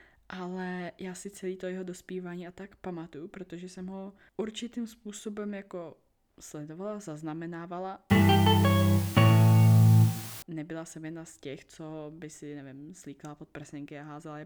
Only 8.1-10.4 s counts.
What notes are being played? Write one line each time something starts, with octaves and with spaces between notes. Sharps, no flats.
G2 E3 A3
G4
A4
C#5
A2 E3 C#5